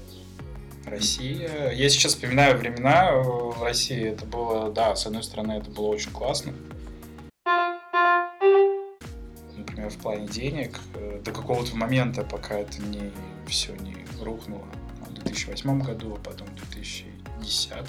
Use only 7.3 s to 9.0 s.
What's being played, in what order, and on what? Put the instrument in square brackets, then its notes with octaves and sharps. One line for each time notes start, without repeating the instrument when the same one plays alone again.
[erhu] F4
F4
G4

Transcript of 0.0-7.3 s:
Россия. Я сейчас вспоминаю времена э, в России. Это было, да, с одной стороны, это было очень классно